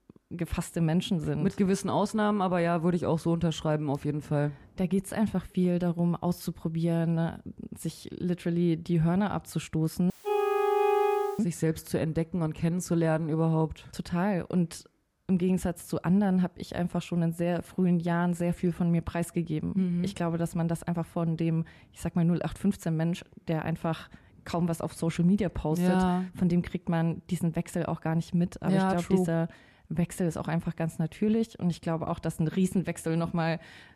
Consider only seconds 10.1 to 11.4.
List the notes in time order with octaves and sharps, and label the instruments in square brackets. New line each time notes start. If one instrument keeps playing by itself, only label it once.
[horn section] G4 G#4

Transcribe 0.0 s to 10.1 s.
gefasste Menschen sind. Mit gewissen Ausnahmen, aber ja, würde ich auch so unterschreiben, auf jeden Fall. Da geht's einfach viel darum, auszuprobieren, ne? sich literally die Hörner abzustoßen.